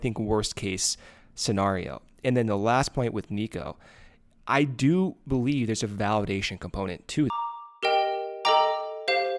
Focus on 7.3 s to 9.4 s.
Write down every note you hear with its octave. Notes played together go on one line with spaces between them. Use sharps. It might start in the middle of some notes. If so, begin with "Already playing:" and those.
Already playing: A#5 D6
G4 A#4 D#5 G5
A4 D#5 G5 A#5 D6
G4 C5 F5